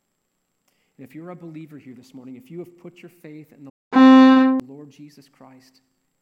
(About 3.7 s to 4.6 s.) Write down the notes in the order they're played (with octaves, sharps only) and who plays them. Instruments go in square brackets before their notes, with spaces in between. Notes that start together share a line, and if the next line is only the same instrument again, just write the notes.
[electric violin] C4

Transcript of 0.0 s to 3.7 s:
If you're a believer here this morning, if you have put your faith in the